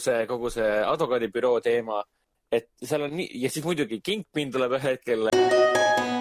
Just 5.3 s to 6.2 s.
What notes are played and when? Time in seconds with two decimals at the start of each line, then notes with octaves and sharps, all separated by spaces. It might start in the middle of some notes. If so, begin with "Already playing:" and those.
5.33 F#4
5.51 D#5
5.75 G#5
5.97 B3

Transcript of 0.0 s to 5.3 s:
see, kogu see advokaadibüroo teema, et seal on nii, ja siis muidugi Kingpin tuleb ühel hetkel